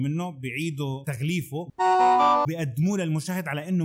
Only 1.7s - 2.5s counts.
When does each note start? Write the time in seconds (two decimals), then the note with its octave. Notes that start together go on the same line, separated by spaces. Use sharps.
1.79 F#4 A#5
1.99 B3 A#5
2.19 D4 D6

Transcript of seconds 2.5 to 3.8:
بيقدموه للمشاهد على إنه